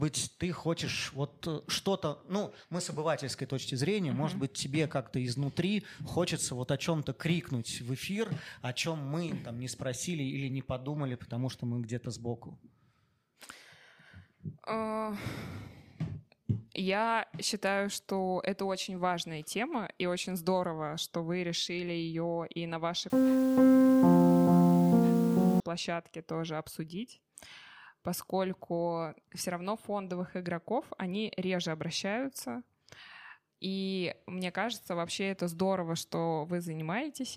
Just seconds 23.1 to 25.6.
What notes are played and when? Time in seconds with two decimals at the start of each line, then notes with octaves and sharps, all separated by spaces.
23.12 C4
23.57 C4
24.03 F3
24.47 F3
24.92 A#3
25.37 F#3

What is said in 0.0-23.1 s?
быть, ты хочешь вот э, что-то, ну, мы с обывательской точки зрения, uh-huh. может быть, тебе как-то изнутри хочется вот о чем-то крикнуть в эфир, о чем мы там не спросили или не подумали, потому что мы где-то сбоку. Uh... Я считаю, что это очень важная тема, и очень здорово, что вы решили ее и на вашей